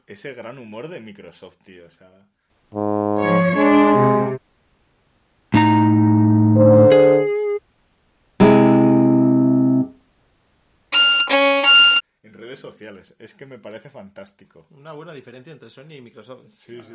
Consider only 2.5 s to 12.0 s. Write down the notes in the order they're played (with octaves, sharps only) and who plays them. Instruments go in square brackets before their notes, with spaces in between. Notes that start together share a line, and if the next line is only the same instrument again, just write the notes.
[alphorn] G#2
[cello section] F3 C#5
[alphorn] G#3 [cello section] D4
[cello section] C3
[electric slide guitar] A2 D#4 A#5
[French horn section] D3 C5
[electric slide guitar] G#4
[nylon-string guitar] C3 G#3 E4
[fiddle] F6
C#4
F6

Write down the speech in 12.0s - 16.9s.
en redes sociales, es que me parece fantástico. Una buena diferencia entre Sony y Microsoft. Sí, sí,